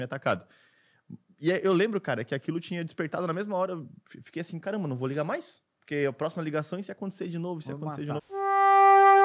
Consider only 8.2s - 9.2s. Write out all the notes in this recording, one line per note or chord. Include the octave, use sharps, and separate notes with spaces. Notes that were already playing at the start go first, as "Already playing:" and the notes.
G4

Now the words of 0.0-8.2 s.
atacado. E aí eu lembro, cara, que aquilo tinha despertado na mesma hora. eu Fiquei assim, caramba, não vou ligar mais? Porque a próxima ligação, e se acontecer de novo, se Vou acontecer de matar.